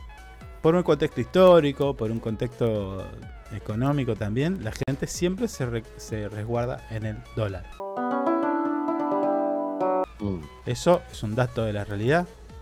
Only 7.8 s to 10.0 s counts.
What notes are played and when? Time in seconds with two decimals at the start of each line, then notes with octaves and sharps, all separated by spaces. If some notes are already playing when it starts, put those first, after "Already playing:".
Already playing: G3
7.97 B3
8.11 C#4
8.26 E4
8.43 D4
8.65 D4
8.88 E4
8.99 D4
9.11 G3
9.23 G3
9.80 F#3